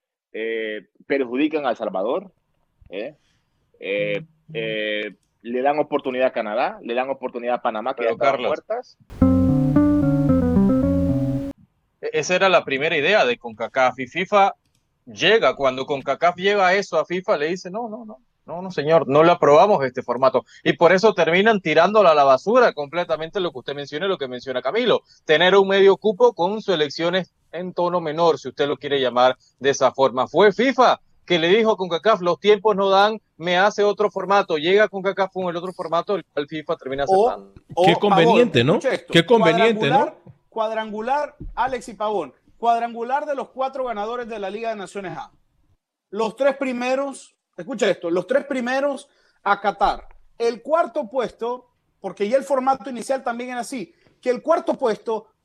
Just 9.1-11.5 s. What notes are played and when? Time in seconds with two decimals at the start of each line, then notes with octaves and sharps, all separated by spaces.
9.22 F#2 C4
9.48 D3
9.75 F#2 D4
10.02 D3 C#4
10.28 F2 C4
10.42 B3
10.55 C3 G3
10.69 C4
10.83 F2 C#4
11.09 C3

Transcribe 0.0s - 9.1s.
eh, perjudican a El Salvador, ¿eh? Eh, le dan oportunidad a Canadá, le dan oportunidad a Panamá, que Carlos.